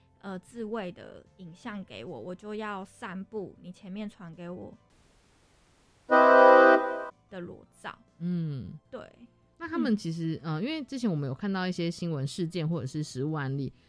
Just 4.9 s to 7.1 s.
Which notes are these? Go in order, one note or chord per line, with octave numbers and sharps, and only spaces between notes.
C4 E4 G4 B4 C5 D#5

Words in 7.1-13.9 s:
的裸照。嗯。对，那他们其实，呃，因为之前我们有看到一些新闻事件或者是实物案例，